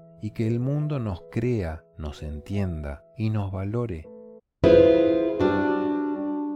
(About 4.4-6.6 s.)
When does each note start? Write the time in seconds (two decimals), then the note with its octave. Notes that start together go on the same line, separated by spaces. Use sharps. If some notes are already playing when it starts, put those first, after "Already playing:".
4.64 E4 F4 G#4 B4 C5 E5
5.40 G3 D4 F#4